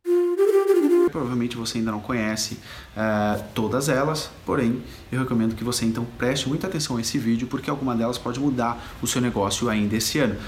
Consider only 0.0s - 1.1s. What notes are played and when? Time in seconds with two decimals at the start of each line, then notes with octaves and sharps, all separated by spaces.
0.06 F4
0.37 G4
0.47 A4
0.52 G4
0.67 G4
0.75 F4
0.82 D4
0.89 F4